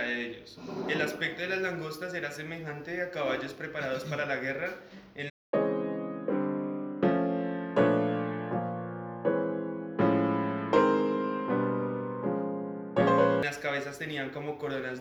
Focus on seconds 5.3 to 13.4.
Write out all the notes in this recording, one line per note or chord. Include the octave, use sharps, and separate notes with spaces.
C#3 E3 G#3 C4 C#5 D#5
D3 G3 C4
F3 A3 C#4
A#2 F3 A3 D4 B4 C#5
A#2 F3 A#3
E3 G#3 C4 B4 C#5
A2 F3 G#3 C#4
D#3 G#3 C4 A#4 C5
B2 G3 B3 D4
F3 G#3 C#4
A#2 F3 G#3 C#4 C#5
C5
B4 C#5